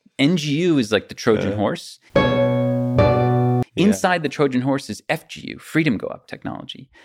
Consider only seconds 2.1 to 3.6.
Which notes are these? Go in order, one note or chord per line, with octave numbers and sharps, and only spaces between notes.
B2 C#5
B2 D5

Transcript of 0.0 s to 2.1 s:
NGU is like the Trojan uh, horse.